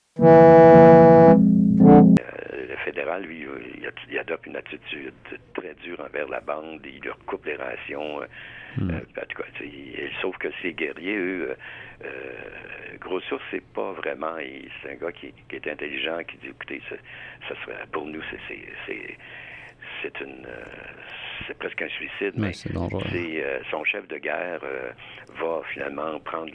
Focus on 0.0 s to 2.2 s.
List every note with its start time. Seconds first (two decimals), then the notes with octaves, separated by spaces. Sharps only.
0.19 D3 E3 F3 A#3
0.73 D3 F3 A#3
1.26 F3 G#3 C4
1.80 D3 F3 G#3 C4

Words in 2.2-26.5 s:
euh, le fédéral, lui, il, adopte une attitude très dure envers la bande, il leur coupe les rations. Euh, hmm. euh, en tout cas, sauf que ces guerriers, eux, gros source, c'est pas vraiment. C'est un gars qui, est intelligent, qui dit écoutez, ça, ça serait pour nous, c'est c'est une c'est presque un suicide, mais c'est son chef de guerre va finalement prendre